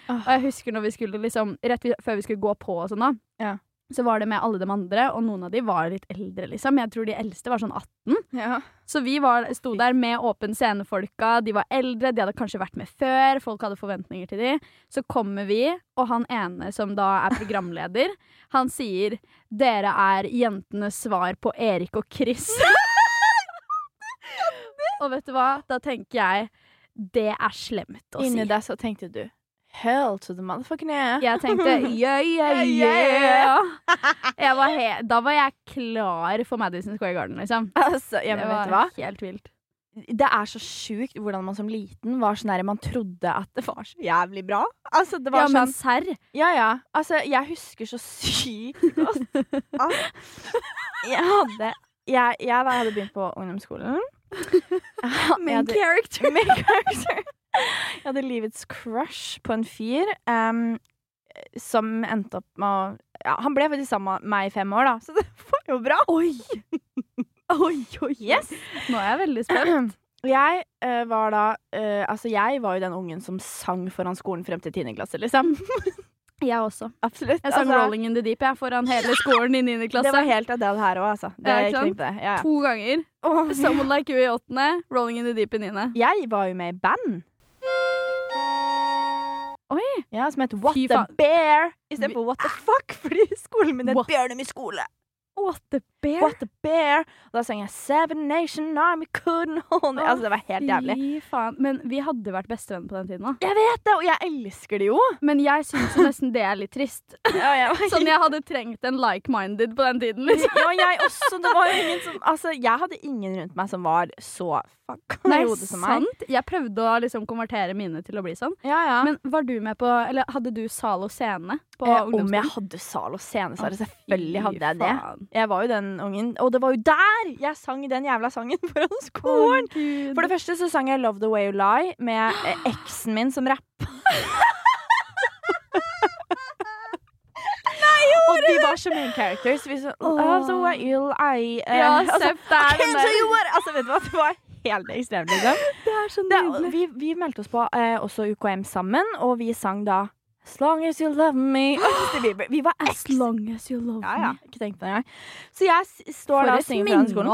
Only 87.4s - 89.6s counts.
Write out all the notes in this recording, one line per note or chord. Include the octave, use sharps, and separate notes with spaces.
C5 F5
C#4 A#5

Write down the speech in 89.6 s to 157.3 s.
Oi. Ja, som het What Fy the faen. Bear istedenfor What the fuck, fordi skolen min het What- Bjørnum i skole. What the bear? What the Bear. Og da sang jeg Seven Nation Army couldn't hold me. Altså, det var helt jævlig. Fy faen. Men vi hadde vært bestevenner på den tiden, da. Jeg vet det, og jeg elsker det jo. Men jeg syns jo nesten det er litt trist. Ja, jeg Sånn jeg hadde trengt en like-minded på den tiden, liksom. ja, jeg også. Det var jo ingen som Altså, jeg hadde ingen rundt meg som var så fucka i Nei, som meg. sant? Jeg prøvde å liksom konvertere mine til å bli sånn. Ja, ja. Men var du med på Eller hadde du sal og scene på eh, om jeg hadde sal og scene, så selvfølgelig hadde jeg det. Jeg var jo den ungen. Og det var jo der jeg sang den jævla sangen foran skolen! Oh, For det første så sang jeg Love The Way You Lie med eksen min som rapp. Og de var så main characters. Vi så, Love the way you lie uh, Ja, altså, den "Can't tell der. you what-" altså, vet du hva? Det var helt ekstremt, liksom. Det er så nydelig. vi, vi meldte oss på uh, også UKM sammen, og vi sang da As long as you love me. Vi var As long as you love Ja, ja. me. Ikke tenkt på det engang. Så jeg står For da og synger fra den skolen.